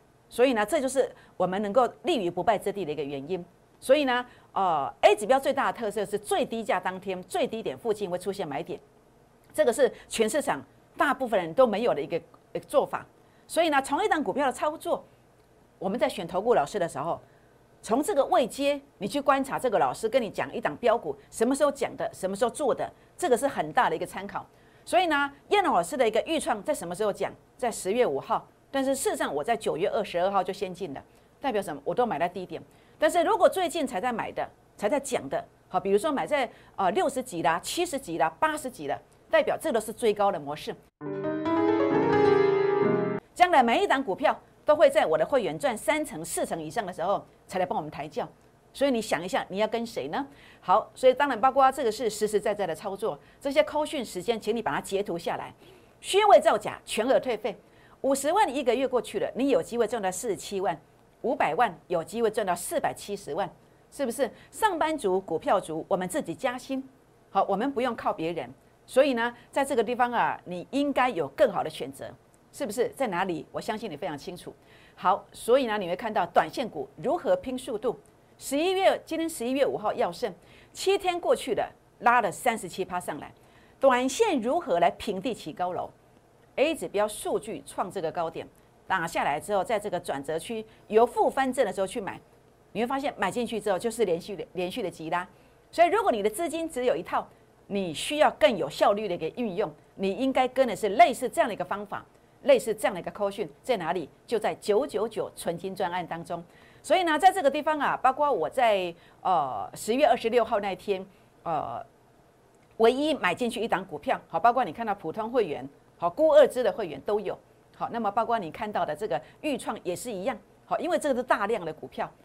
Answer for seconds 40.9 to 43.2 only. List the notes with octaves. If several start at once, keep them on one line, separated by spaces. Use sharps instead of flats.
D3 G3
D#4
E4
G#4
A4
C#5
C#3 E3 G3 A4
A#4
G4
G#4
G4
C3 F3 G#3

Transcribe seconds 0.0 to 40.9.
所以呢，这就是我们能够立于不败之地的一个原因。所以呢，呃，A 指标最大的特色是最低价当天最低点附近会出现买点，这个是全市场大部分人都没有的一个做法。所以呢，从一档股票的操作，我们在选投顾老师的时候。从这个位阶，你去观察这个老师跟你讲一档标股什么时候讲的，什么时候做的，这个是很大的一个参考。所以呢，燕老师的一个预创在什么时候讲？在十月五号。但是事实上，我在九月二十二号就先进了，代表什么？我都买在低点。但是如果最近才在买的，才在讲的，好，比如说买在啊六十几啦、七十几啦、八十几的，代表这都是最高的模式。